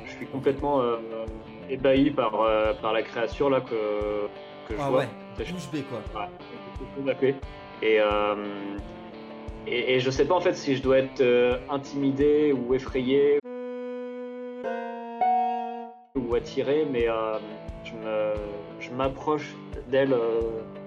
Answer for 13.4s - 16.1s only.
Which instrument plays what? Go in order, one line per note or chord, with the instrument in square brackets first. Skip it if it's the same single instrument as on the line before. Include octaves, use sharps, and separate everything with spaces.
[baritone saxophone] B3
[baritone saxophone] A#3 [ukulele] B4 C5
[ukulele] F#5